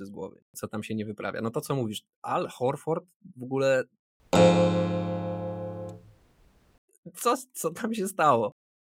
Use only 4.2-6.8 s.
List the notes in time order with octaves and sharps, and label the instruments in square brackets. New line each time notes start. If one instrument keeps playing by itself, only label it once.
[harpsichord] F2 G#2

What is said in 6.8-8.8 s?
co, co tam się stało?